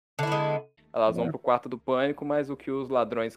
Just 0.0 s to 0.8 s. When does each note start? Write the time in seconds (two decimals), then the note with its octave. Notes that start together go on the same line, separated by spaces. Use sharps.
0.19 D3
0.23 E4
0.27 B3
0.32 G#3